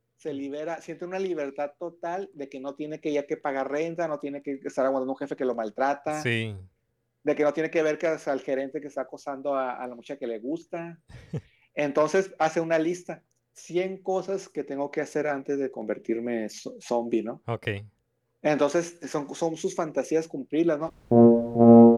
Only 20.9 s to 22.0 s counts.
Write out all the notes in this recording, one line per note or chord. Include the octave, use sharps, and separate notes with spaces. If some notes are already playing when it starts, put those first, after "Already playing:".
A#2
A#2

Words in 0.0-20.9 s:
se libera, siente una libertad total de que no tiene que ya que pagar renta, no tiene que estar aguantando un jefe que lo maltrata, Sí. de que no tiene que ver que es al gerente que está acosando a, a la muchacha que le gusta. Entonces hace una lista, 100 cosas que tengo que hacer antes de convertirme en zo- zombie, ¿no? Ok. Entonces son, son sus fantasías cumplirlas, ¿no?